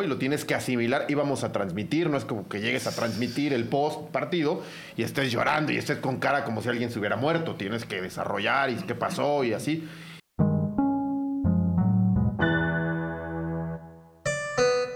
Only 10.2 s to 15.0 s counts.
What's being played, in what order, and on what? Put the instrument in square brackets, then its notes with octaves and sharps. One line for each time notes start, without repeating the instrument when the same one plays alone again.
[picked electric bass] G2 D#3 G#3
C#4
F#2 F3 G#3
A2 F#3
D#2 G#2 B2 G#3
[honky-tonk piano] E2 E3 F#6 A6
[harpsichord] D5
B3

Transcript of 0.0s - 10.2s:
Y lo tienes que asimilar. Íbamos a transmitir, no es como que llegues a transmitir el post partido y estés llorando y estés con cara como si alguien se hubiera muerto. Tienes que desarrollar y qué pasó y así.